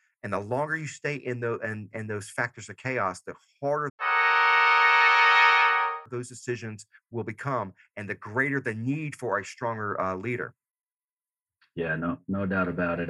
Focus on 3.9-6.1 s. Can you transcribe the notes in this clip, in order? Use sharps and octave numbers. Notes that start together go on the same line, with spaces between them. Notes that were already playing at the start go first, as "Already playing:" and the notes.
G4 A4 A#4 C#5 D#5 F#5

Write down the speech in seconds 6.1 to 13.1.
those decisions will become, and the greater the need for a stronger uh, leader. Yeah, no, no doubt about it.